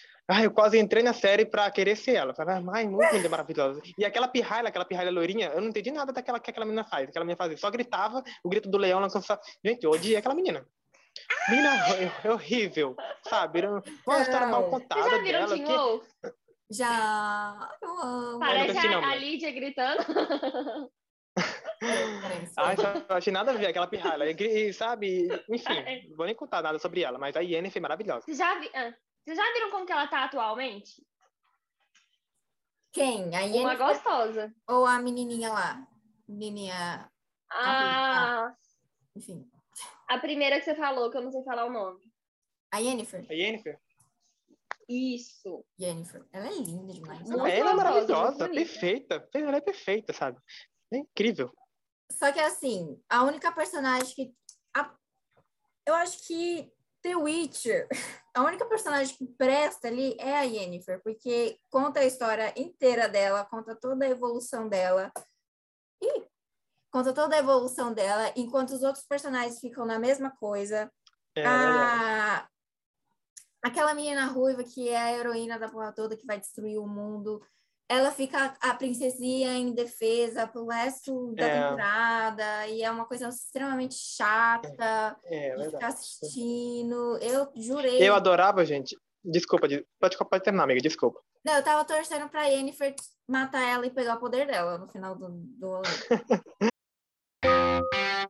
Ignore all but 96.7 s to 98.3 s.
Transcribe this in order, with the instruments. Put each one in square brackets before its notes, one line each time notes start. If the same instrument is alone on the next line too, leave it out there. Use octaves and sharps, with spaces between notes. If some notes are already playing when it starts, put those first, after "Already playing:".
[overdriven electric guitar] F2 [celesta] C5 D#6
[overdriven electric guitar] G3